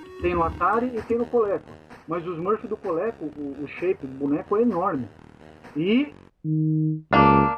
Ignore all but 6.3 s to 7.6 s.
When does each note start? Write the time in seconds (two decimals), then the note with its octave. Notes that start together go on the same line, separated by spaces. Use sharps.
6.45 D#3
7.13 C#2 A#3 D4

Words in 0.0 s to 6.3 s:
tem no Atari e tem no Coleco. Mas o Smurf do Coleco, o, o shape do boneco é enorme. E